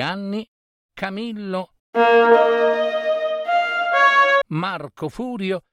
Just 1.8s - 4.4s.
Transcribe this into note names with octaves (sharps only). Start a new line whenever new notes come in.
A#3
D#5
F5
C#5